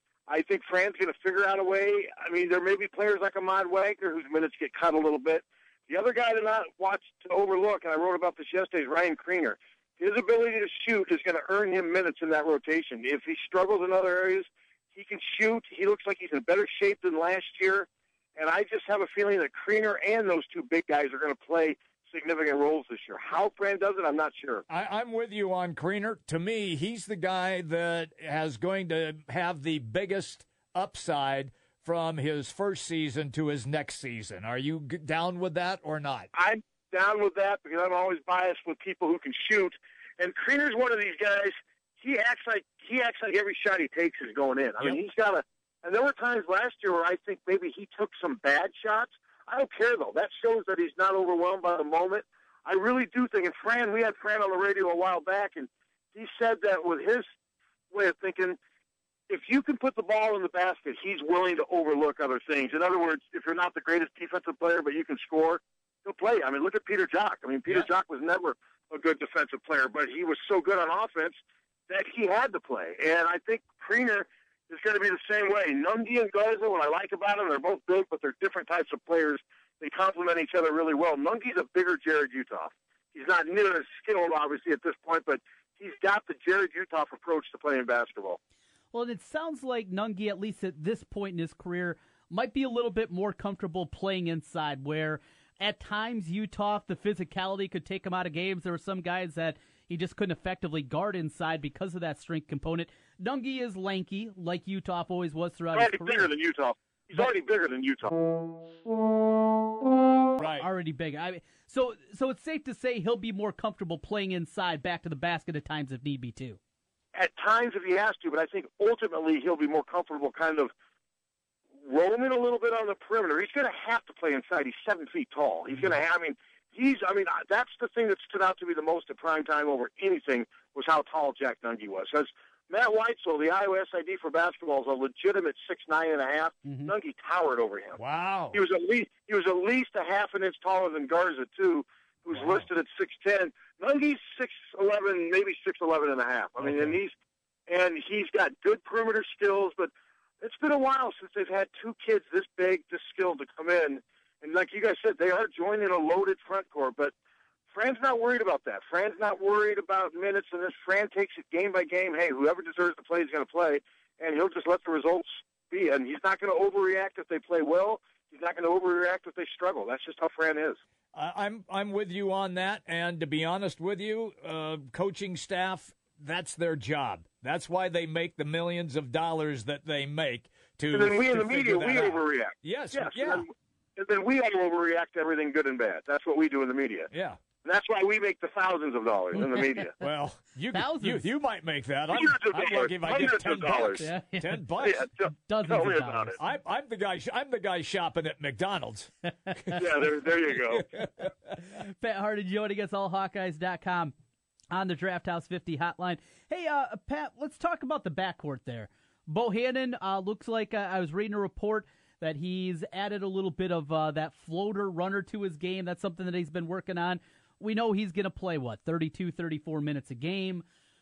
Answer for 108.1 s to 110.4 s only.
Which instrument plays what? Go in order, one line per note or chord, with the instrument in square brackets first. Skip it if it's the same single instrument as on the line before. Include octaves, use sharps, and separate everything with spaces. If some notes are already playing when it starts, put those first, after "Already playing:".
Already playing: [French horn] E3
A3
C4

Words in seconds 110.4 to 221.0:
Right. Already big. I mean, so so it's safe to say he'll be more comfortable playing inside, back to the basket at times if need be too. At times, if he has to, but I think ultimately he'll be more comfortable, kind of roaming a little bit on the perimeter. He's going to have to play inside. He's seven feet tall. He's going to. have. I mean, he's. I mean, that's the thing that stood out to me the most at prime time over anything was how tall Jack Nunge was. Because Matt Weitzel, the Iowa SID for basketball, is a legitimate six nine and a half. Mm-hmm. Nunge towered over him. Wow. He was at least he was at least a half an inch taller than Garza too, who's Wow. listed at six ten. Nunge's six eleven, maybe six eleven and a half. I mean, and he's and he's got good perimeter skills, but it's been a while since they've had two kids this big, this skilled to come in. And like you guys said, they are joining a loaded front court, but Fran's not worried about that. Fran's not worried about minutes and this. Fran takes it game by game. Hey, whoever deserves to play is going to play, and he'll just let the results be. And he's not going to overreact if they play well. He's not going to overreact if they struggle. That's just how Fran is. I'm I'm with you on that, and to be honest with you, uh, coaching staff that's their job. That's why they make the millions of dollars that they make. To And then we in the media, we out. overreact. Yes, yes. yeah. And then, and then we all overreact to everything good and bad. That's what we do in the media. Yeah. And that's why we make the thousands of dollars in the media. Well, you, you you might make that. I'm, Hundreds of I'm dollars. lucky if I get ten of dollars. bucks. Yeah, yeah. Ten bucks. Yeah, tell- Dozens tell of me about dollars. it. I'm, I'm the guy. I'm the guy shopping at McDonald's. Yeah, there, there you go. Pat Harty joining us, allhawkeyes.com on the Draft House 50 hotline. Hey, uh, Pat, let's talk about the backcourt there. Bohannon uh, looks like uh, I was reading a report that he's added a little bit of uh, that floater runner to his game. That's something that he's been working on. We know he's going to play, what, 32, 34 minutes a game.